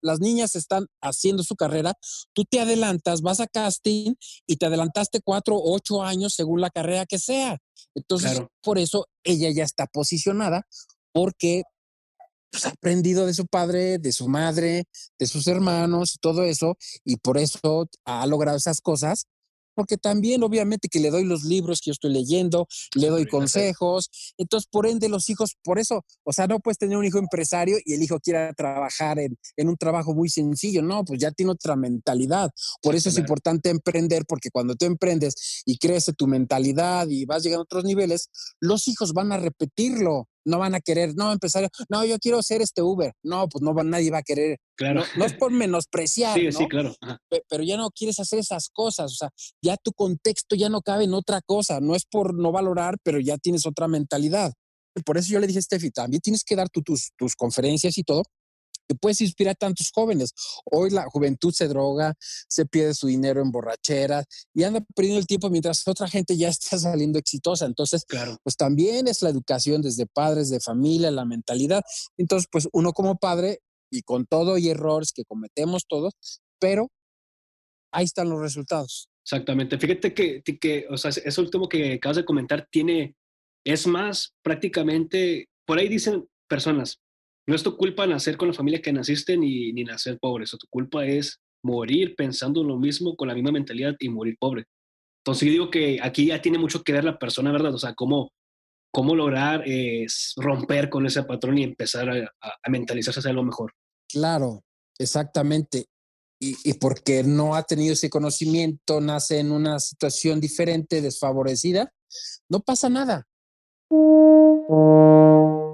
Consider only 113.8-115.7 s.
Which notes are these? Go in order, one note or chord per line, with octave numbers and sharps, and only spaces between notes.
D#4
D#3